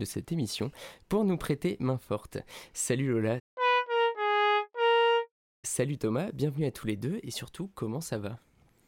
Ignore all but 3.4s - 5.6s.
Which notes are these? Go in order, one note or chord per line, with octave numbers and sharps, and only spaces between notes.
B4
A#4
G#4
A#4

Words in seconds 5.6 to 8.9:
salut Thomas, bienvenue à tous les deux et surtout, comment ça va?